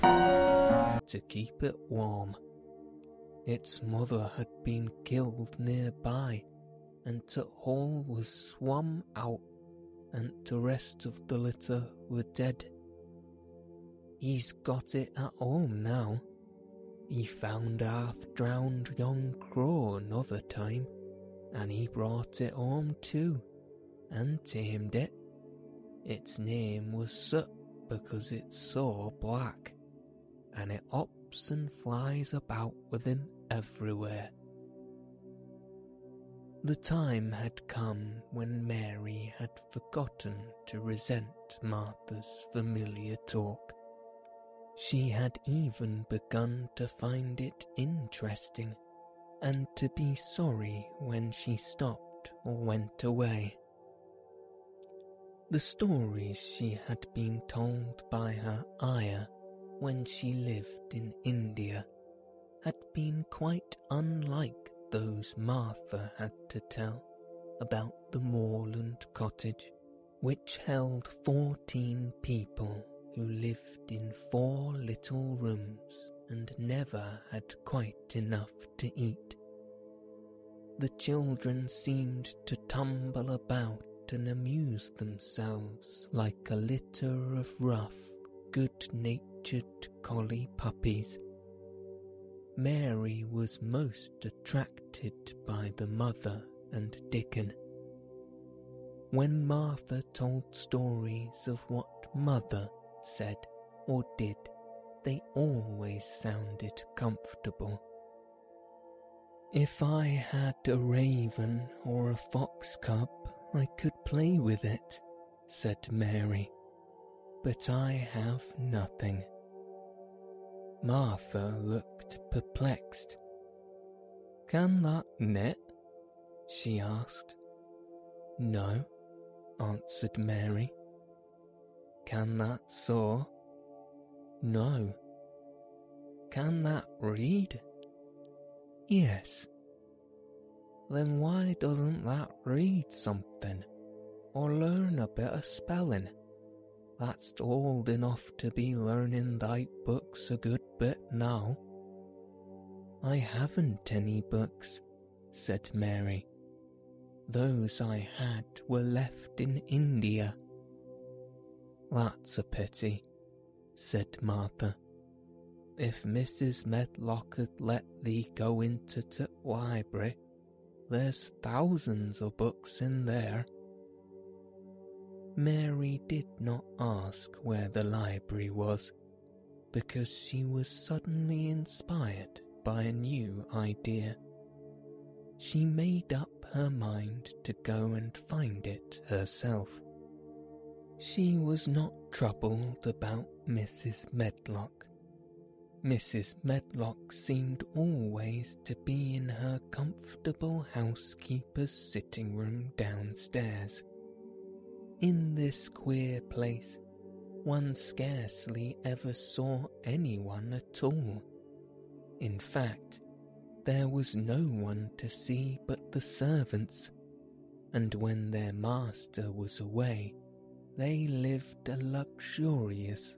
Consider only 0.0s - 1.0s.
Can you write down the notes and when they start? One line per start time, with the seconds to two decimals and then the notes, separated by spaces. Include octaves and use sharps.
0.03 F3 F#5 A#5
0.26 C#4
0.47 C#4
0.69 A#2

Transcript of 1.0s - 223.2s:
to keep it warm. Its mother had been killed nearby, and the hole was swum out, and the rest of the litter were dead. He's got it at home now. He found a half-drowned young crow another time, and he brought it home too, and tamed it. Its name was Soot because it's so black, and it hops and flies about with him everywhere. The time had come when Mary had forgotten to resent Martha's familiar talk she had even begun to find it interesting and to be sorry when she stopped or went away. The stories she had been told by her ayah when she lived in India had been quite unlike those Martha had to tell about the moorland cottage, which held fourteen people who lived in four little rooms and never had quite enough to eat. The children seemed to tumble about and amuse themselves like a litter of rough, good natured collie puppies. Mary was most attracted by the mother and Dickon. When Martha told stories of what mother said or did, they always sounded comfortable. If I had a raven or a fox cub, I could play with it, said Mary, but I have nothing. Martha looked perplexed. Can that knit? she asked. No, answered Mary. Can that saw? No. Can that read? Yes. Then why doesn't that read something? Or learn a bit of spelling? That's old enough to be learning thy books a good bit now. I haven't any books, said Mary. Those I had were left in India. That's a pity, said Martha. If Mrs. Medlock had let thee go into t' library, there's thousands o' books in there. Mary did not ask where the library was, because she was suddenly inspired by a new idea. She made up her mind to go and find it herself. She was not troubled about Mrs. Medlock. Mrs. Medlock seemed always to be in her comfortable housekeeper's sitting room downstairs. In this queer place, one scarcely ever saw anyone at all. In fact, there was no one to see but the servants, and when their master was away, they lived a luxurious